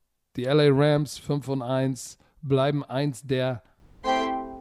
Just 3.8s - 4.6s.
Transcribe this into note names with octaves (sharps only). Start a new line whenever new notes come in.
A3 C4 E4 G4 G5 C6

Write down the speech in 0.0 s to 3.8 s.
die LA Rams 5 und 1 bleiben eins der